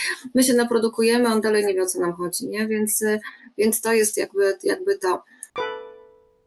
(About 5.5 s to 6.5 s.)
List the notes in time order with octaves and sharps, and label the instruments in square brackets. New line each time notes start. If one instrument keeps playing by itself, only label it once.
[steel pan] A4 B4 D6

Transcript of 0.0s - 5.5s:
my się naprodukujemy, on dalej nie wie, o co nam chodzi, nie? Więc, e, więc to jest jakby, jakby to.